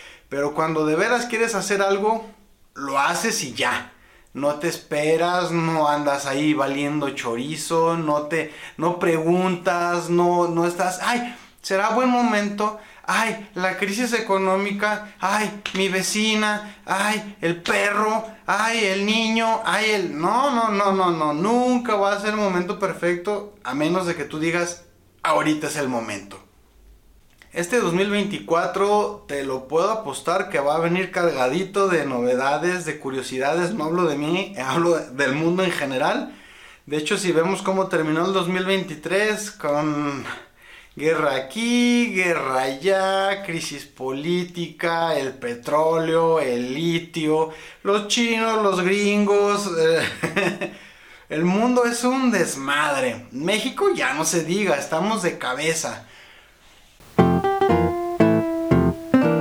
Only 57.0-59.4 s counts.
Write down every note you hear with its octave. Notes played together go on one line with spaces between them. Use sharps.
F2 C3 F3 A3 G4
G4
G4
F2 E3 A#3 F4
A2 E3 A3 E4
E2 C3 F3 A3
C4
E3 A#3 D4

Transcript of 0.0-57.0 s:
Pero cuando de veras quieres hacer algo, lo haces y ya. No te esperas, no andas ahí valiendo chorizo, no te no preguntas, no no estás, ay, será buen momento ay, la crisis económica, ay, mi vecina, ay, el perro, ay, el niño, ay, el... No, no, no, no, no, nunca va a ser el momento perfecto a menos de que tú digas, ahorita es el momento. Este 2024 te lo puedo apostar que va a venir cargadito de novedades, de curiosidades, no hablo de mí, hablo del mundo en general. De hecho, si vemos cómo terminó el 2023 con Guerra aquí, guerra allá, crisis política, el petróleo, el litio, los chinos, los gringos. El mundo es un desmadre. México ya no se diga, estamos de cabeza.